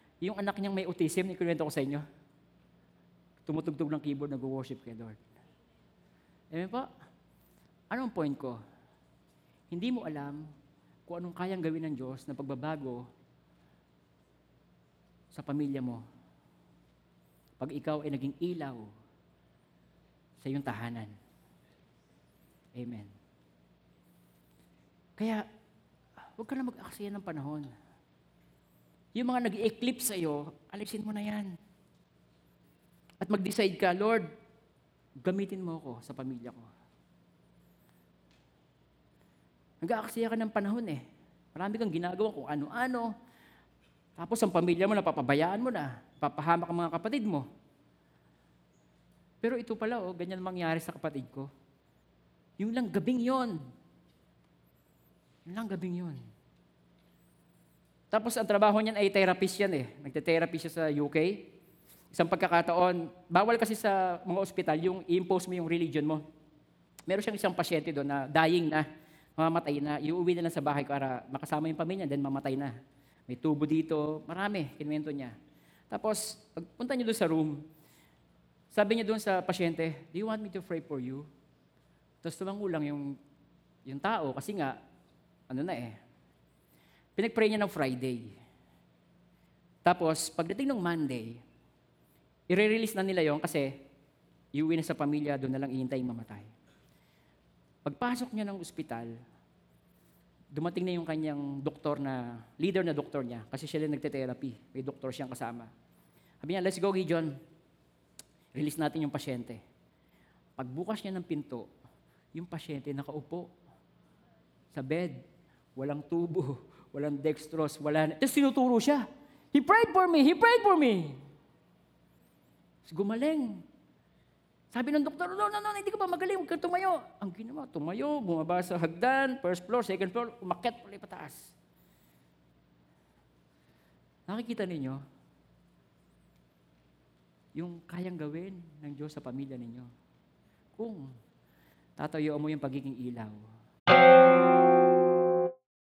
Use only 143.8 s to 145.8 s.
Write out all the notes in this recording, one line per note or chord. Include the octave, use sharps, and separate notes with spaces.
F3 F#3 C4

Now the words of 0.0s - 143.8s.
yung anak niyang may autism, ikinuwento ko sa inyo. Tumutugtog ng keyboard, nag-worship kay Lord. Amen po? Anong point ko? Hindi mo alam kung anong kayang gawin ng Diyos na pagbabago sa pamilya mo. Pag ikaw ay naging ilaw sa iyong tahanan. Amen. Kaya, huwag ka na mag-aksaya ng panahon. Yung mga nag-eclipse sa iyo, alisin mo na yan. At mag-decide ka, Lord, gamitin mo ako sa pamilya ko. Nag-aaksaya ka ng panahon eh. Marami kang ginagawa kung ano-ano. Tapos ang pamilya mo, napapabayaan mo na. Papahamak ang mga kapatid mo. Pero ito pala, oh, ganyan mangyari sa kapatid ko. Yung lang gabing yon. Yung lang gabing yon. Tapos ang trabaho niyan ay therapist yan eh. Nagte-therapy siya sa UK. Isang pagkakataon, bawal kasi sa mga ospital yung i-impose mo yung religion mo. Meron siyang isang pasyente doon na dying na, mamamatay na, iuwi na lang sa bahay para makasama yung pamilya, then mamatay na. May tubo dito, marami, kinuwento niya. Tapos, pagpunta niya doon sa room, sabi niya doon sa pasyente, do you want me to pray for you? Tapos tumango lang yung, yung tao kasi nga, ano na eh, pinag-pray niya ng Friday. Tapos, pagdating ng Monday, i-release na nila yon kasi iuwi na sa pamilya, doon na lang ihintay mamatay. Pagpasok niya ng ospital, dumating na yung kanyang doktor na, leader na doktor niya, kasi siya rin nagte-therapy. May doktor siyang kasama. Sabi niya, let's go, Gideon. Release natin yung pasyente. Pagbukas niya ng pinto, yung pasyente nakaupo sa bed. Walang tubo, walang dextrose, wala na. Tapos tinuturo siya. He prayed for me, he prayed for me. Tapos gumaling. Sabi ng doktor, no, no, no, hindi ka ba magaling, huwag kang tumayo. Ang ginawa, tumayo, bumaba sa hagdan, first floor, second floor, umakyat pala pataas. Nakikita ninyo, yung kayang gawin ng Diyos sa pamilya ninyo. Kung tatayo mo yung pagiging ilaw